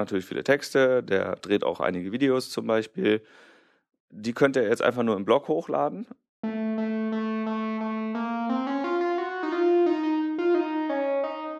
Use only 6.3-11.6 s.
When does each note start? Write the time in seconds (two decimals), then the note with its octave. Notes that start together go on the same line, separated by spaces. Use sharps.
6.43 A3
6.78 A3
7.12 A3
7.46 A3
7.81 A3
8.15 A#3
8.49 C4
8.67 C#4
8.84 F4
9.01 F4
9.18 F#4
9.43 D#4
9.52 F4
9.86 D#4
10.03 D#4
10.38 F4
10.55 D#4
10.89 C#4
11.24 D#4